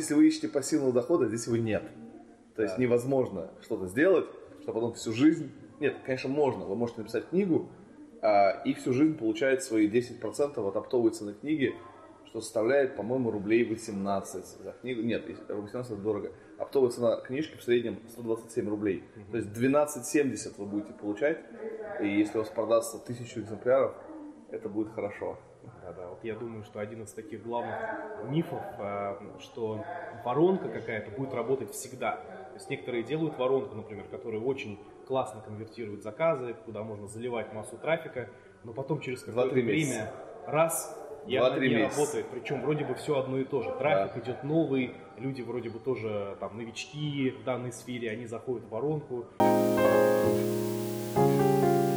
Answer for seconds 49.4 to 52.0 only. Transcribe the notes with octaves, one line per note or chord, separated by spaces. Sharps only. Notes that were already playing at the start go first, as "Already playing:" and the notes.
Already playing: A#2 G#3 C4 D#4 G5 A#5
C5
C#5
G#4 C5
A#2 G#3 D#4
C#3 G3 C#4 F4 G#4
G4
F4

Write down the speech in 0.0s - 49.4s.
если вы ищете пассивного дохода, здесь его нет. То есть да. невозможно что-то сделать, чтобы потом всю жизнь... Нет, конечно, можно. Вы можете написать книгу, а, и всю жизнь получает свои 10% от оптовой цены книги, что составляет, по-моему, рублей 18 за книгу. Нет, 18 это дорого. Оптовая цена книжки в среднем 127 рублей. Mm-hmm. То есть 12,70 вы будете получать, и если у вас продастся тысячу экземпляров, это будет хорошо. Да, да. Вот я думаю, что один из таких главных мифов, а, что воронка какая-то будет работать всегда. То есть некоторые делают воронку, например, которая очень классно конвертирует заказы, куда можно заливать массу трафика, но потом через какое-то время раз она не месяца. работает. Причем вроде бы все одно и то же. Трафик да. идет новый, люди вроде бы тоже там новички в данной сфере, они заходят в воронку,